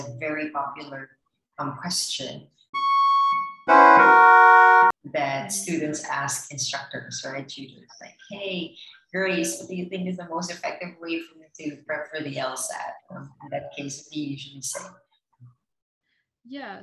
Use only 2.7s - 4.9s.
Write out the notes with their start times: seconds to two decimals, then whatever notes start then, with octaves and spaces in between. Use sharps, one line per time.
2.74 C#6
3.68 C#4 E4 B4 C5 F#5
3.98 F#4 A#4